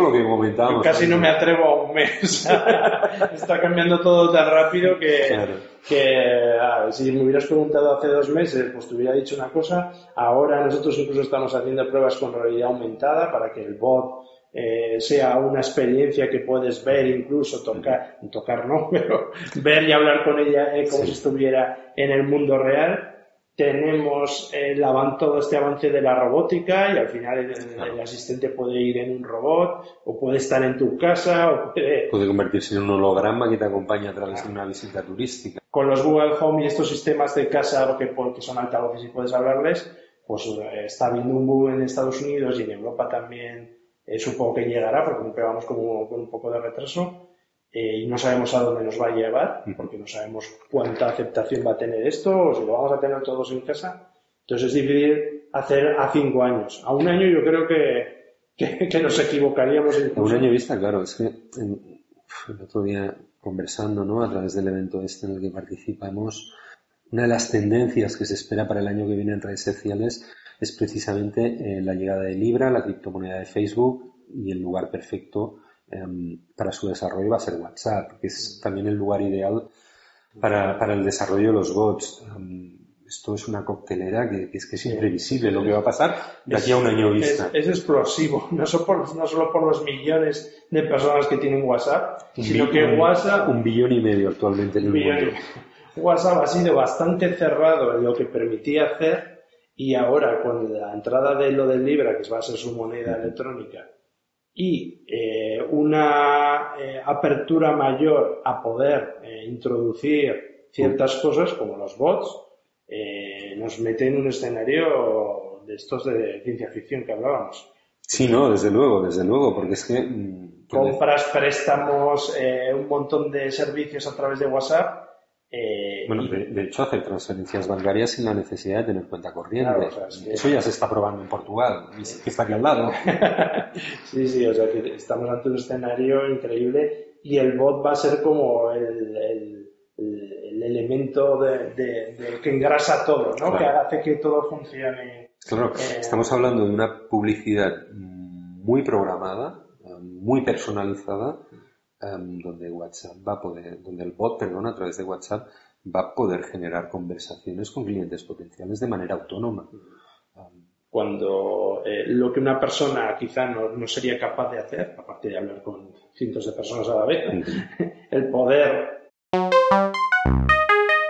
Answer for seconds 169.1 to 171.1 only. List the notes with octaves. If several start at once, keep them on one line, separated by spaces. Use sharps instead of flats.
F#3
C5
G3
C6
F#5
C2
D#5
G#4
D#5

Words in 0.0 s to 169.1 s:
lo que comentábamos. Casi no me atrevo a un mes. Está cambiando todo tan rápido que, que si me hubieras preguntado hace dos meses, pues te hubiera dicho una cosa. Ahora nosotros incluso estamos haciendo pruebas con realidad aumentada para que el bot eh, sea una experiencia que puedes ver, incluso tocar, tocar no, pero ver y hablar con ella eh, como si estuviera en el mundo real. Tenemos el todo este avance de la robótica y al final el, asistente puede ir en un robot o puede estar en tu casa o puede... Puede convertirse en un holograma que te acompaña a través de una visita turística. Con los Google Home y estos sistemas de casa que, que son altavoces y puedes hablarles, pues eh, está habiendo un boom en Estados Unidos y en Europa también eh, supongo que llegará porque vamos como con un poco de retraso eh, y no sabemos a dónde nos va a llevar porque no sabemos cuánta aceptación va a tener esto o si lo vamos a tener todos en casa. Entonces es difícil hacer a cinco años. A un año yo creo que, que, nos equivocaríamos. A un año vista, claro, es que el otro día conversando ¿no? a través del evento este en el que participamos, una de las tendencias que se espera para el año que viene en redes sociales es precisamente eh, la llegada de Libra, la criptomoneda de Facebook y el lugar perfecto em, para su desarrollo va a ser WhatsApp, que es también el lugar ideal para, para el desarrollo de los bots. Em, esto es una coctelera que, es que es imprevisible lo que va a pasar de aquí a un año vista. Es, explosivo, no solo, por, no solo por los millones de personas que tienen WhatsApp, sino que WhatsApp... Un billón y medio actualmente en el mundo. WhatsApp ha sido bastante cerrado en lo que permitía hacer y ahora con la entrada de lo del Libra, que va a ser su moneda electrónica, y eh, una eh, apertura mayor a poder eh, introducir ciertas cosas como los bots, nos mete en un escenario de estos de ciencia ficción que hablábamos. Sí, no, desde luego, desde luego, porque es que... Mm, Compras, préstamos, un montón de servicios a través de WhatsApp eh, bueno, de, hecho, hacer transferencias bancarias sin la necesidad de tener cuenta corriente. Eso ya se está probando en Portugal, que está aquí al lado. sí, sí, o sea que estamos ante un escenario increíble y el bot va a ser como el, el, elemento de, que engrasa todo, ¿no? Que hace que todo funcione. Claro, eh, estamos hablando de una publicidad muy programada, muy personalizada Em, donde WhatsApp va a poder, donde el bot, perdón, a través de WhatsApp va a poder generar conversaciones con clientes potenciales de manera autónoma. Cuando eh, lo que una persona quizá no, sería capaz de hacer, aparte de hablar con cientos de personas a la vez, el poder